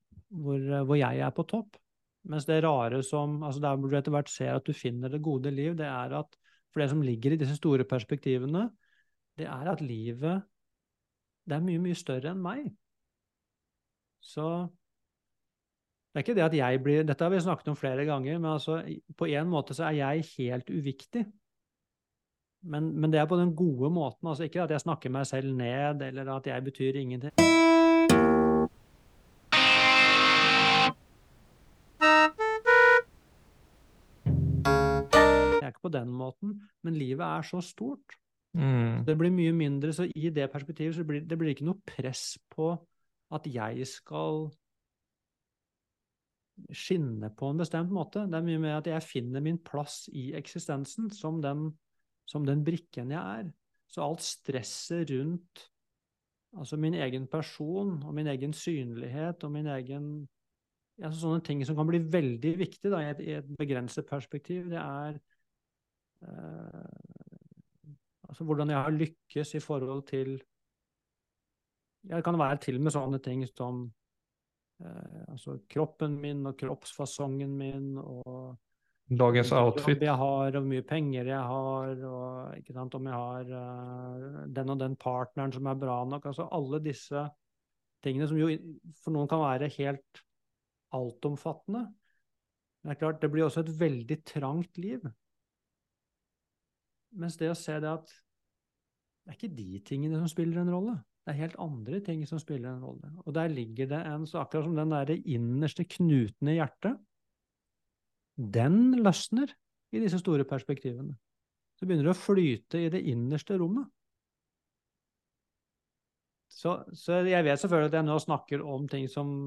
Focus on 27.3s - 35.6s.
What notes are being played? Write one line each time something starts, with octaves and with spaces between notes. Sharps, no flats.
E4
D#2
D#3 C4
D#4 A#5 E6
A4
A#4 B4
F2 C3 D#3
D2 C#3
C2 D4 A#4 D5 D#5 A5